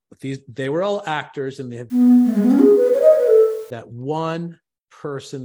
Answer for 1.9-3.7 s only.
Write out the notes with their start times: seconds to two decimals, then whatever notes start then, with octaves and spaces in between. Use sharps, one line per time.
1.91 B3
2.26 A3
2.34 G#3
2.42 B3
2.51 C#4
2.59 G#4
2.76 B4
2.94 C#5
3.02 D#5
3.11 C#5
3.19 B4
3.27 A4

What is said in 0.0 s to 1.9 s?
these they were all actors and they had